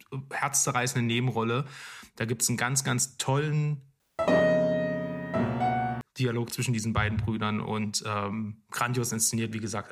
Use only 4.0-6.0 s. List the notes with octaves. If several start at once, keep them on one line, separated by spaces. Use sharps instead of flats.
E5
F2 C#3 F#3 B3 D#5
C#2 B2 F#3 A#3 E5
F#5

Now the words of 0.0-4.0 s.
herzzerreißenden Nebenrolle. Da gibt's einen ganz, ganz tollen